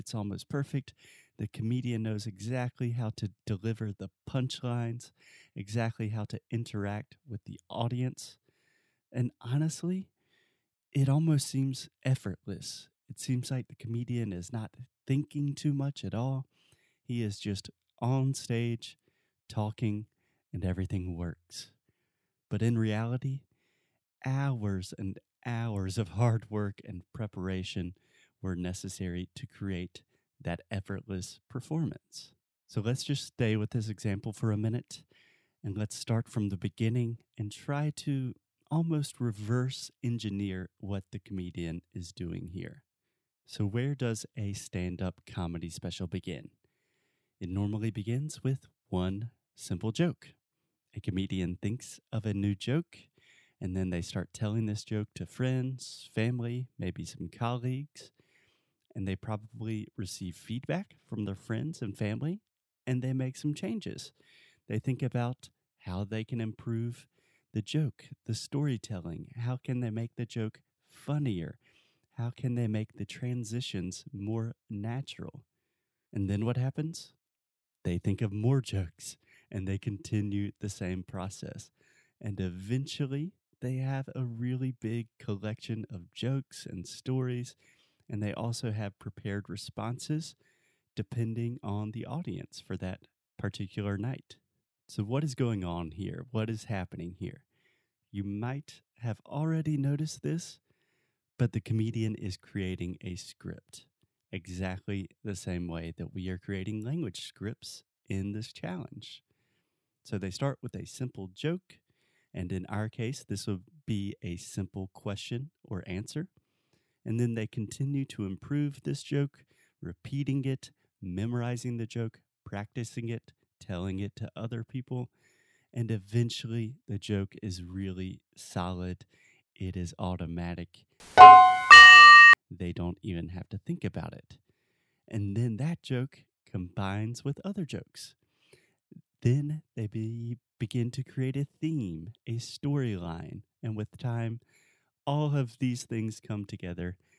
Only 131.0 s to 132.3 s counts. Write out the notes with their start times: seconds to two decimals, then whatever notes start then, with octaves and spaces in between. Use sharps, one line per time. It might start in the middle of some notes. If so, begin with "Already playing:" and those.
131.18 F#5 C6
131.71 D6 A#6 F#7